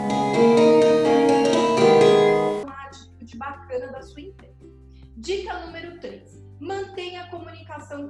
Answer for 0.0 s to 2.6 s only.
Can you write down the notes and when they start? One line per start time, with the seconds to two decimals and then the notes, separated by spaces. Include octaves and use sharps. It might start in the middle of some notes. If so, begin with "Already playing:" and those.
Already playing: C#3 G#3 B3
0.10 G#4
0.33 D#3 A#3 E4
0.57 D#4
0.82 D#4
1.05 D#3 A#3 C#4
1.29 C#4
1.45 D#4
1.53 E4
1.77 D#3 G#3 B3 G4
2.01 G#4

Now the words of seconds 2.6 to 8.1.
uma atitude bacana da sua empresa. Dica número 3: mantenha a comunicação